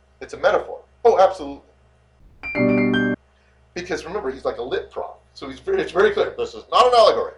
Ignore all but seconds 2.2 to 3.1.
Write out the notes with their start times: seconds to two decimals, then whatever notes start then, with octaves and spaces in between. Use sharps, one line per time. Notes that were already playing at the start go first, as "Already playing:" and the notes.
2.43 D7
2.55 B2 G3 D4 C7
2.69 D7
2.78 C7
2.94 G6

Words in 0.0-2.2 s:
It's a metaphor. Oh, absolutely.